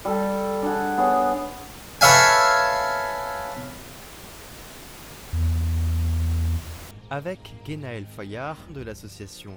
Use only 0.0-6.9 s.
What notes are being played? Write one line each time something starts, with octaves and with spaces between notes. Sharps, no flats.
G3 A4
D4 G#4 F#5
B3 G#4 C#5
A4 B4 C#5 E5 F5 G#5
E2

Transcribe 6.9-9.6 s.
avec Guénaël Foyard de l'association